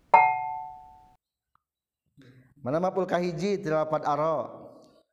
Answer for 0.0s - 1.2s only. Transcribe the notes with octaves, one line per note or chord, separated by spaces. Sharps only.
F#5 A5